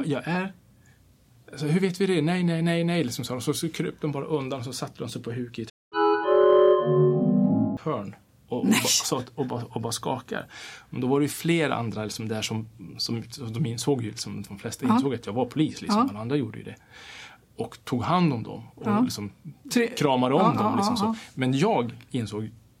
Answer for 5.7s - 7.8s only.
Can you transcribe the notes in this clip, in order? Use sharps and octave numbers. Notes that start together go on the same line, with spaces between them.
E4 G#4 G#5 B5 E6 F#6
F#4 G#4 C#5 D5 C6
D3 D#3 A#3 F#4
E3 G3 B3 C4
A2 G#3 A3 C#4